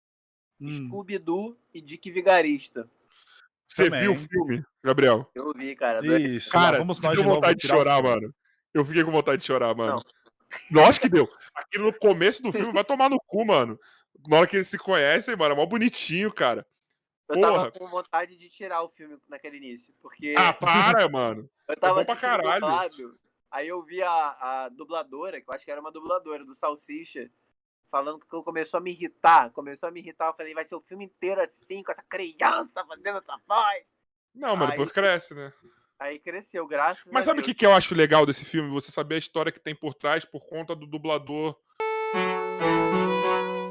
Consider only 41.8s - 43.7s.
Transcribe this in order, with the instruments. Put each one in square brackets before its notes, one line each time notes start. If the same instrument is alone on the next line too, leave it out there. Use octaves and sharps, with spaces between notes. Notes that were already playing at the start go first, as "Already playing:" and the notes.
Already playing: [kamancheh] A4
[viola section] F#3
[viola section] E3 [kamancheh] A4
[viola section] F#3
[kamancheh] B4
[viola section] F#3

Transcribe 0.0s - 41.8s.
Hum, Scooby-Doo e Dick Vigarista. Você Também. viu o filme, Gabriel? Eu vi, cara. isso, Cara, vamos nós deu de novo vontade de chorar, mano. Eu fiquei com vontade de chorar, mano. Lógico que deu. Aquilo no começo do filme vai tomar no cu, mano. Na hora que eles se conhecem, mano, é mó bonitinho, cara. Eu tava Porra. com vontade de tirar o filme naquele início. Porque Ah, para, mano. eu tava é bom pra caralho. dublado, aí eu vi a, a dubladora, que eu acho que era uma dubladora do Salsicha, falando que começou a me irritar. Começou a me irritar. Eu falei, vai ser o filme inteiro assim, com essa criança fazendo essa voz. Não, mano, Aí- depois cresce, né? Aí cresceu, graças Mas sabe o que, que eu acho legal desse filme? Você saber a história que tem por trás por conta do dublador